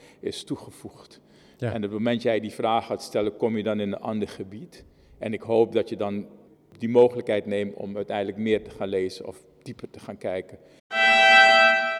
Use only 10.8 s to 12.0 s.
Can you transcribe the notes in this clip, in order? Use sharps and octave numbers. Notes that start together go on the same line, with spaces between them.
E5 G5